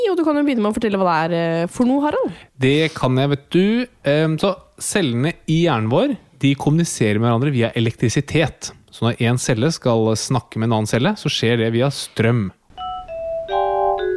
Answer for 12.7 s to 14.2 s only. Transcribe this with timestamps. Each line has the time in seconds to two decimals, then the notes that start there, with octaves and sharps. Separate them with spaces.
12.78 F#5 E6
13.08 E5
13.49 G4 D5 F5 G5 G#5 C6
13.98 F#4 G#4